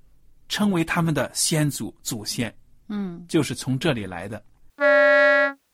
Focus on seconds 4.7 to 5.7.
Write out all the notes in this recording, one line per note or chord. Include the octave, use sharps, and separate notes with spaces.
C#4 D5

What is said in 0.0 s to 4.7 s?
称为他们的先祖祖先，嗯，就是从这里来的。